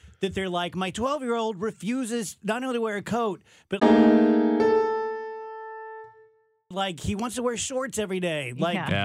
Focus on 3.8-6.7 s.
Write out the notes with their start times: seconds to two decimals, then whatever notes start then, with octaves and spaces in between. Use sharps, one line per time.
3.81 A3 A#3 D#4 G#4
4.60 A4